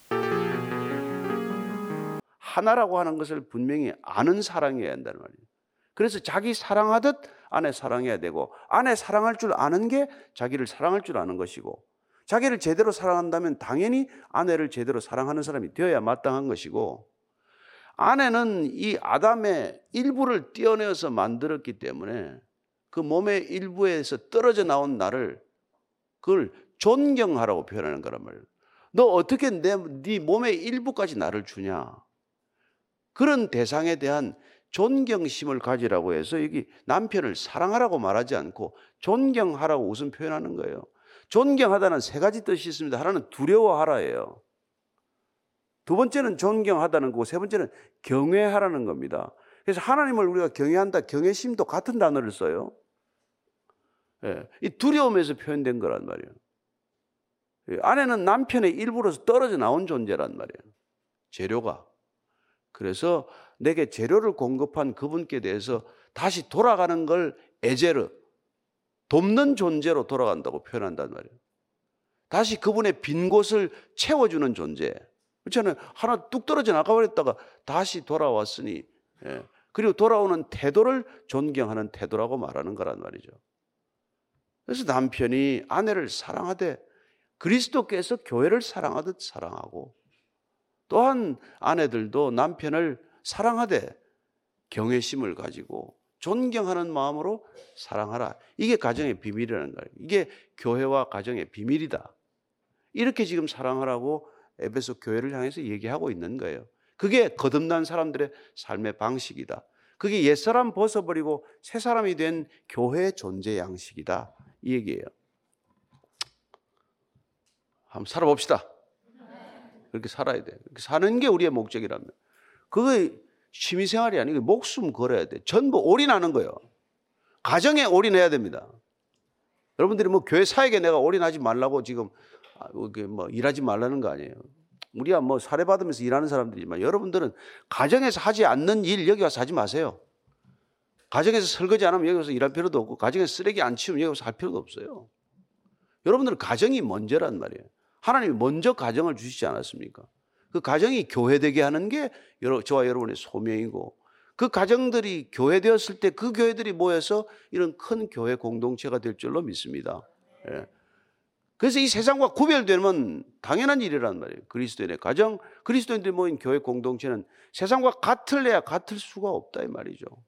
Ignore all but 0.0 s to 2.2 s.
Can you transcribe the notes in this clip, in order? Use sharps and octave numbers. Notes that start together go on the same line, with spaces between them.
A#2 G4 A4
G4
F3 G#4
B2
B2
C#4
F#3
G4
A#3 G#4
G3
G#3
D#3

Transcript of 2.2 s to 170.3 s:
하나라고 하는 것을 분명히 아는 사랑이어야 한다는 말이에요. 그래서 자기 사랑하듯 아내 사랑해야 되고, 아내 사랑할 줄 아는 게 자기를 사랑할 줄 아는 것이고, 자기를 제대로 사랑한다면 당연히 아내를 제대로 사랑하는 사람이 되어야 마땅한 것이고 아내는 이 아담의 일부를 떼어내어서 만들었기 때문에 그 몸의 일부에서 떨어져 나온 나를 그걸 존경하라고 표현하는 거란 말이에요. 너 어떻게 내, 네 몸의 일부까지 나를 주냐? 그런 대상에 대한 존경심을 가지라고 해서 여기 남편을 사랑하라고 말하지 않고 존경하라고 우선 표현하는 거예요. 존경하다는 세 가지 뜻이 있습니다. 하나는 두려워하라예요. 두 번째는 존경하다는 거고 세 번째는 경외하라는 겁니다. 그래서 하나님을 우리가 경외한다, 경외심도 같은 단어를 써요. 예, 이 두려움에서 표현된 거란 말이에요. 예, 아내는 남편의 일부로서 떨어져 나온 존재란 말이에요. 재료가. 그래서 내게 재료를 공급한 그분께 대해서 다시 돌아가는 걸 에제르, 돕는 존재로 돌아간다고 표현한단 말이에요. 다시 그분의 빈 곳을 채워주는 존재. 그렇잖아요. 하나 뚝 떨어져 나가버렸다가 다시 돌아왔으니, 예. 그리고 돌아오는 태도를 존경하는 태도라고 말하는 거란 말이죠. 그래서 남편이 아내를 사랑하되 그리스도께서 교회를 사랑하듯 사랑하고 또한 아내들도 남편을 사랑하되 경외심을 가지고 존경하는 마음으로 사랑하라. 이게 가정의 비밀이라는 거예요. 이게 교회와 가정의 비밀이다. 이렇게 지금 사랑하라고 에베소 교회를 향해서 얘기하고 있는 거예요. 그게 거듭난 사람들의 삶의 방식이다. 그게 옛사람 벗어버리고 새 사람이 된 교회 존재 양식이다. 이 얘기예요. 한번 살아봅시다. 그렇게 살아야 돼. 그렇게 사는 게 우리의 목적이라면. 그거 취미생활이 아니고 목숨 걸어야 돼. 전부 올인하는 거예요. 가정에 올인해야 됩니다. 여러분들이 뭐 교회 사역에 내가 올인하지 말라고 지금 아, 뭐 일하지 말라는 거 아니에요. 우리가 뭐 사례받으면서 일하는 사람들이지만 여러분들은 가정에서 하지 않는 일 여기 와서 하지 마세요. 가정에서 설거지 안 하면 여기 와서 일할 필요도 없고 가정에서 쓰레기 안 치우면 여기 와서 할 필요도 없어요. 여러분들은 가정이 먼저란 말이에요. 하나님이 먼저 가정을 주시지 않았습니까? 그 가정이 교회되게 하는 게 저와 여러분의 소명이고 그 가정들이 교회되었을 때 그 교회들이 모여서 이런 큰 교회 공동체가 될 줄로 믿습니다. 예. 그래서 이 세상과 구별되면 당연한 일이란 말이에요. 그리스도인의 가정, 그리스도인들이 모인 교회 공동체는 세상과 같을래야 같을 수가 없다 이 말이죠.